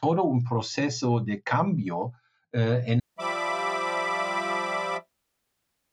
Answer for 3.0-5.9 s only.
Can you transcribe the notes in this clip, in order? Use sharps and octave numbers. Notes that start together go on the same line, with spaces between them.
F3 G3 E5 B5 D6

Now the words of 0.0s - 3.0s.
todo un proceso de cambio en